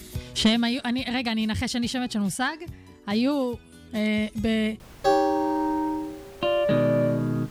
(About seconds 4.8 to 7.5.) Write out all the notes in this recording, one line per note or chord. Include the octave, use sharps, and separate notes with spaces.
D#4 G4 C#5
F4 D5
B2 D#3 G#3